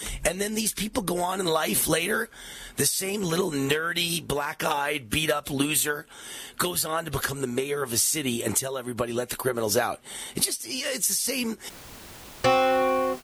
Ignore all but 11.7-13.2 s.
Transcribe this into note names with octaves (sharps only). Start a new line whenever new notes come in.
C4 F#4